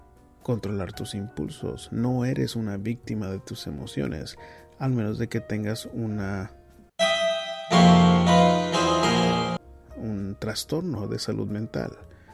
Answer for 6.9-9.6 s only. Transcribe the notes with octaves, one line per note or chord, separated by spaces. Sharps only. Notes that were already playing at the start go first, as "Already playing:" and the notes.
E5 G5 D#6
F2 G#2 C3 A#3 C6 C#6
D#4 F4 B4
E2 C4 G#4 C5
A#1 G#4 A#4 C6